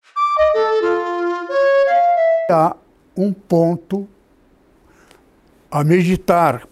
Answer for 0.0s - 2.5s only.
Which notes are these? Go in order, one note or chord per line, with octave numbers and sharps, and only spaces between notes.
D6
D#5
A4
F4
C#5
F5
E5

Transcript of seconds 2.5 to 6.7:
há um ponto a meditar